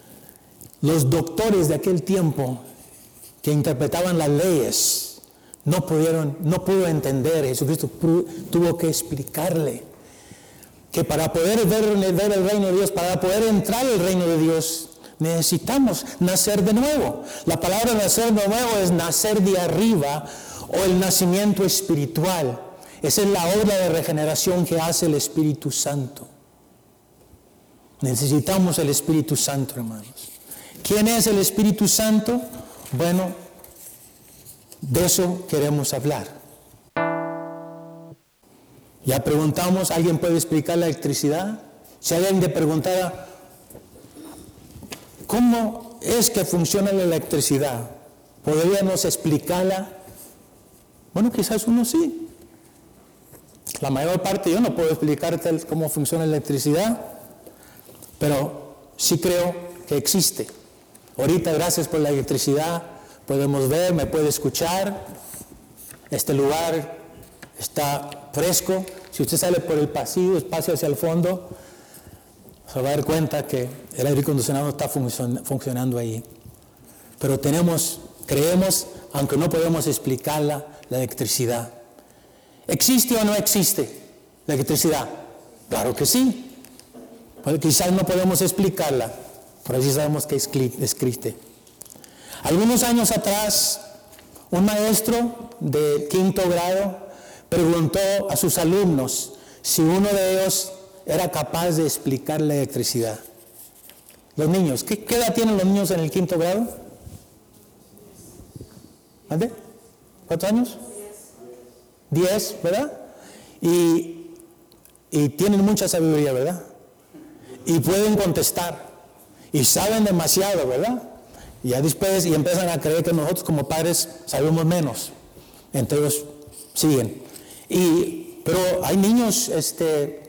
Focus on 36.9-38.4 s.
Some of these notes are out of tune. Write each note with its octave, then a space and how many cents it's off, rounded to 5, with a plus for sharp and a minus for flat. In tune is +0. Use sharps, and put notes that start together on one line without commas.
E3 +0 D4 +0